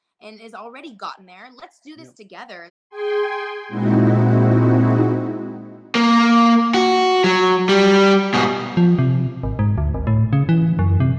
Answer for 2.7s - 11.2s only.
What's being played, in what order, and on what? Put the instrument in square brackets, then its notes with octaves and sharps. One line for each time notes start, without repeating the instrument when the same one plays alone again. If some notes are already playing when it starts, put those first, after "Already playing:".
[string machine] G#4 G5 G#5 C6
A#2 G#3 C4 D#4 E4 F#4
[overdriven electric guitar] A#3
F#4
F#3
G3
G#2 B2
[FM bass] F3
C3
G#1
G#2
D2
G#1
A2
C#3
E3
F#2
C3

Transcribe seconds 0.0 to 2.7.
and is already gotten there. Let's do this Yep. together.